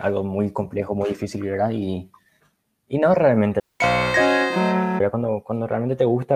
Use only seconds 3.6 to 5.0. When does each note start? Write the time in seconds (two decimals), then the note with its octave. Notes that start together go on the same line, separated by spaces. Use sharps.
3.80 B1 C5 F5 C#7
4.14 C#4 F#4 D#5 G#6 A#6
4.52 F#3 A3